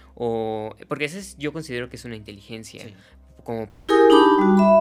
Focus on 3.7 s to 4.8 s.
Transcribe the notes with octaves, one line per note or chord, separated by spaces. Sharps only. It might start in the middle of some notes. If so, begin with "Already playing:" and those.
E4 G4 G#4 A#4 G#5 D#6
D4 D#4 G4 A5 B5 D6
G3 F#4
E5 B5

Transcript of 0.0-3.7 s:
O, porque eso yo considero que es una inteligencia. Como,